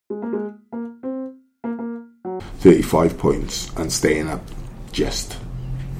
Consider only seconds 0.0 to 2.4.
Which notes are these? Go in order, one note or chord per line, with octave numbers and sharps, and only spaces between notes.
G#3
A#3
G#3
A#3
C4
A#3
A#3
F#3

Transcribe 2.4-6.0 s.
35 points and staying up just.